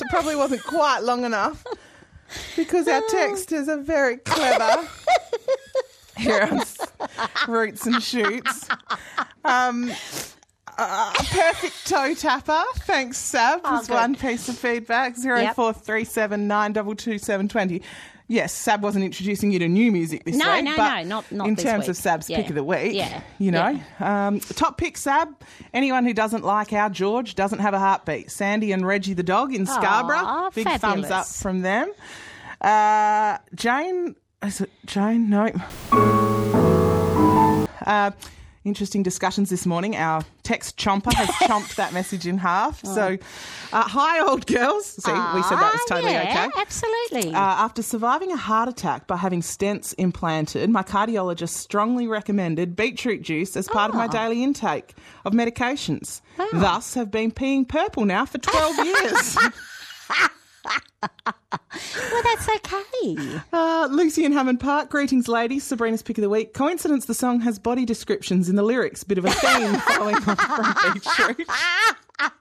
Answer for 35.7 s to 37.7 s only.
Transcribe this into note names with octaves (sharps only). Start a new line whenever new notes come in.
A2 G#3 C#6
F#2 E3 A3
G#2 D#3 A3 B5
A5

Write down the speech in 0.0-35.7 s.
It probably wasn't quite long enough because our texters are very clever here on Roots and Shoots. Um, uh, a perfect toe tapper. Thanks, Sab. Oh, was good. one piece of feedback. Zero four three seven nine double two seven twenty. Yes, Sab wasn't introducing you to new music this No, week. no, but no, not- not in terms week. of Sab's Yeah. pick of the week. Yeah, you know, um, top pick, Sab. Anyone who doesn't like our George doesn't have a heartbeat. Sandy and Reggie the dog in Scarborough. Big thumbs up from them. Uh, Jane, is it Jane? No.